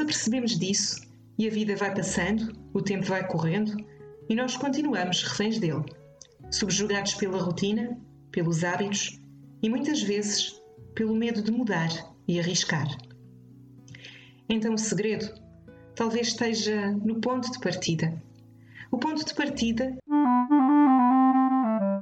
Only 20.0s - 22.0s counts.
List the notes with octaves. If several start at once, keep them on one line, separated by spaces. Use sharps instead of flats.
D4
B3
D4
C4
D4
C4
B3
C4
C4
C4
A3
G3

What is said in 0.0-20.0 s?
apercebemos disso e a vida vai passando, o tempo vai correndo e nós continuamos reféns dele, subjugados pela rotina, pelos hábitos e muitas vezes pelo medo de mudar e arriscar. Então o segredo talvez esteja no ponto de partida. O ponto de partida